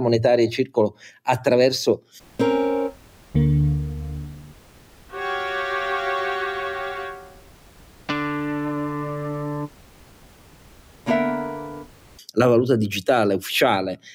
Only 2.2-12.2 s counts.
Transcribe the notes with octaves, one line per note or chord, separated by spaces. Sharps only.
C4 C#4 A#4
D2 D3 A#3
F#4 G4 C#5 F5
D3 D4
D3 A#3 B3 G4 A#4 E5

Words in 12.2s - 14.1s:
la valuta digitale ufficiale.